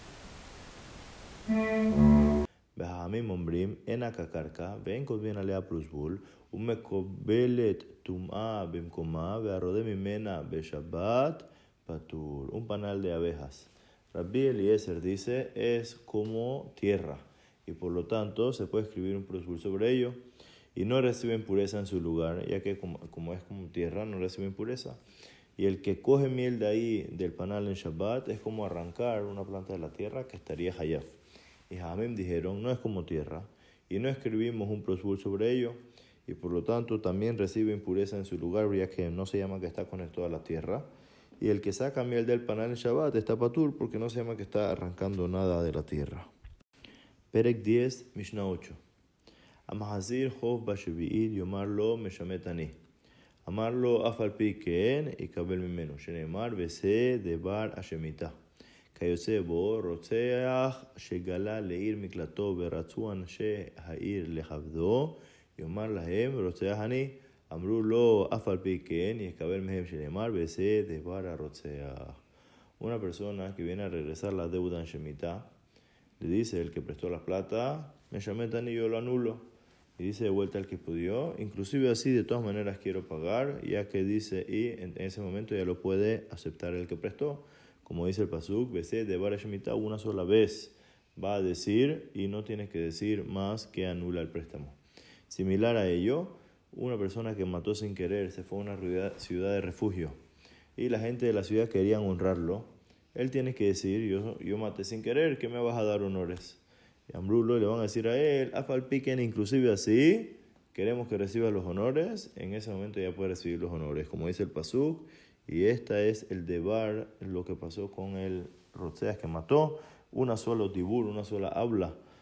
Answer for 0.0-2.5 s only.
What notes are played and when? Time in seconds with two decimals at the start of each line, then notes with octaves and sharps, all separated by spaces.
1.48 A3
1.94 D2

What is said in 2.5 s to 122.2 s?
והחכמים אומרים, אינה כקרקע, ואין כותבין עליה פלוס בול, ומקבלת טומאה במקומה, והרודה ממנה בשבת, פטור. Un panal de abejas. Rabbi Eliezer dice, es como tierra, y por lo tanto se puede escribir un prosbul sobre ello, y no recibe impureza en su lugar, ya que como, como es como tierra, no recibe impureza. Y el que coge miel de ahí, del panal en Shabbat, es como arrancar una planta de la tierra que estaría hayaf. Y Hamim dijeron, no es como tierra. Y no escribimos un prosbul sobre ello. Y por lo tanto también recibe impureza en su lugar, ya que no se llama que está conectado a la tierra. Y el que saca miel del panal en Shabbat está patur porque no se llama que está arrancando nada de la tierra. Perek 10, Mishnah 8. Amahazir Hov Bashevi'id Yomarlo Meshametani Amarlo afalpi ken y kabel mimenu. Shenemar bese debar ashemita. כיוצא בו רוצח שגלה לעיר מקלטו ורצו אנשי העיר לכבדו, יאמר להם רוצח אני. אמרו לו אף על פי כן יקבל מהם שנאמר בזה דבר הרוצח. Una persona que viene a regresar la deuda en Shemitah, le dice el que prestó la plata, me llamé tan y yo lo anulo. y dice de vuelta al que pudió, inclusive así de todas maneras quiero pagar, ya que dice y en ese momento ya lo puede aceptar el que prestó. Como dice el Pasuk, BC de Barashemita una sola vez va a decir y no tiene que decir más que anula el préstamo. Similar a ello, una persona que mató sin querer se fue a una ciudad de refugio y la gente de la ciudad querían honrarlo. Él tiene que decir, yo, yo maté sin querer, ¿qué me vas a dar honores? Y Ambrulo le van a decir a él, Afalpiken, inclusive así, queremos que reciba los honores, en ese momento ya puede recibir los honores, como dice el Pasuk, y esta es el debar, lo que pasó con el Rotseas que mató, una sola tibur, una sola habla,